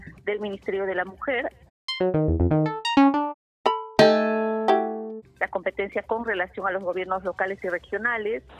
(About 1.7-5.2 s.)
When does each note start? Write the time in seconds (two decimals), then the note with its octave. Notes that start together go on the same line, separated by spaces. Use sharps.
1.88 C6
2.00 F#3
2.14 D#3
2.28 E2
2.40 F2
2.51 D#3
2.66 A4
2.85 A#5
2.97 C#4
3.14 D4
3.66 A4 B5
3.99 A3 D#4 G4 A4 G#5
4.68 E4 F#4 G4